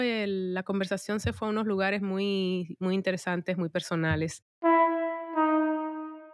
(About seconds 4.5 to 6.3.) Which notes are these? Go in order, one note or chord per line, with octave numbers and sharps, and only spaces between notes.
E4
D#4